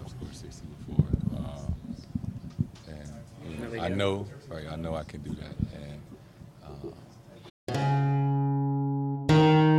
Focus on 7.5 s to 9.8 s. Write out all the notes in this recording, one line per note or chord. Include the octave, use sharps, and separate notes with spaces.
B2
C#3
D#3